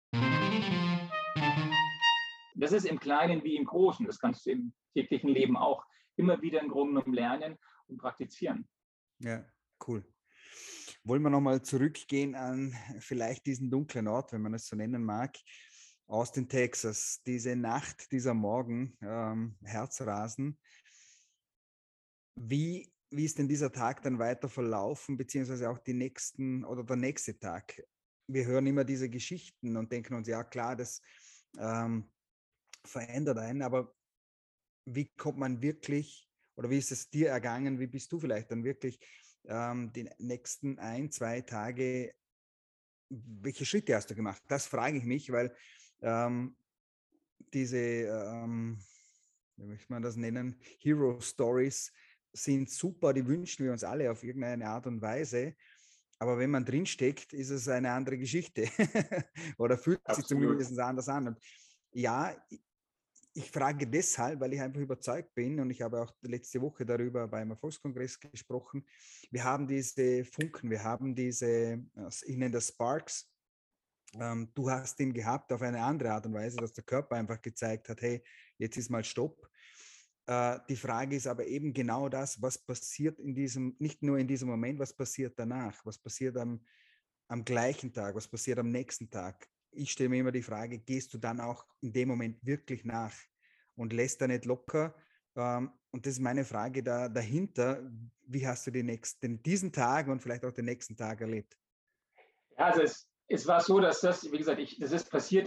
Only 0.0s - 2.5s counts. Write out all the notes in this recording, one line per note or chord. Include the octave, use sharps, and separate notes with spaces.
A#2
C3 C5
D#3
G3
A3
G3
F3
D#5
D#3
D3 A5
D#3
A#5
A#5